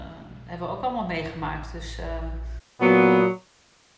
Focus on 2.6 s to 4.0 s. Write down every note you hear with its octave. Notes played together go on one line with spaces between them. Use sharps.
A#2 F#3 B3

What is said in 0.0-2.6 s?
hebben we ook allemaal meegemaakt. Dus uh,